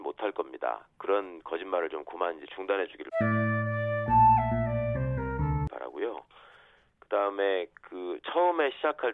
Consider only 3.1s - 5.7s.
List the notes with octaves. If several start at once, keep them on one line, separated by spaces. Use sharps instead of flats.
E5
A2 D5
D5
A#1 A#2 A5
E5
A#1 A#2
D5
C2 C3 C5
C2 C3 A#4
D2 D3 A4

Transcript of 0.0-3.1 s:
못할 겁니다. 그런 거짓말을 좀 그만 이제 중단해 주기를